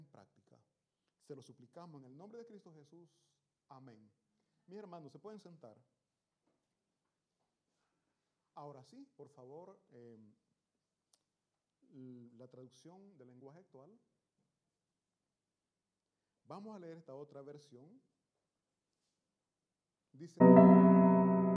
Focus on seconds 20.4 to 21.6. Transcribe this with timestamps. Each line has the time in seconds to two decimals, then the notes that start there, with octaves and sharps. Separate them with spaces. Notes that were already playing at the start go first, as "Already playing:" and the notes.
Already playing: C3 F#3 B3 D#4 D#5
20.56 E5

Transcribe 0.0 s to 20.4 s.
práctica. Se lo suplicamos en el nombre de Cristo Jesús. Amén. Mis hermanos, ¿se pueden sentar? Ahora sí, por favor, em, la traducción del lenguaje actual. Vamos a leer esta otra versión. Dice